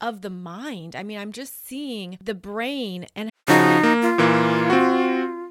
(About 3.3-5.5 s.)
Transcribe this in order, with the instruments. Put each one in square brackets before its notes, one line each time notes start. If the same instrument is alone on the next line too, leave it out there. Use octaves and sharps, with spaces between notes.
[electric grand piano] C#3 F3 F#4 [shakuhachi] D#4
[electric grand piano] A#3
[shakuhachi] F4
[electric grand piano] A#2 E3 A#3
C4 F#4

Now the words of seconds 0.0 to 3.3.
of the mind. I mean, I'm just seeing the brain and